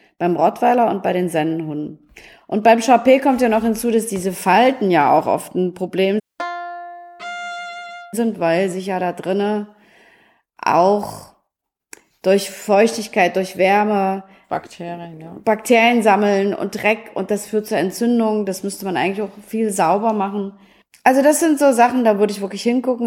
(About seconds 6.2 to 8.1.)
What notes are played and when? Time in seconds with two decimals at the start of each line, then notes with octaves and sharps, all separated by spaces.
6.40 F4
7.20 F5